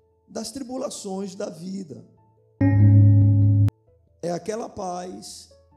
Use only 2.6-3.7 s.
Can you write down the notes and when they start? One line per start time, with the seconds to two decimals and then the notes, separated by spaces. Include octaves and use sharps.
2.61 G#2 C#4
2.80 G#2
3.01 G#2
3.22 G#2
3.42 G#2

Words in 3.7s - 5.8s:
É aquela paz